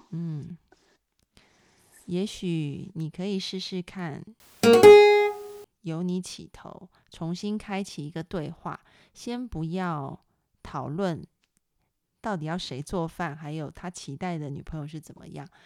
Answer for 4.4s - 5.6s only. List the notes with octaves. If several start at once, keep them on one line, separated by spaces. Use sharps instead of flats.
A#3
F#4
G#4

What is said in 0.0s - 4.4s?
嗯，也许你可以试试看，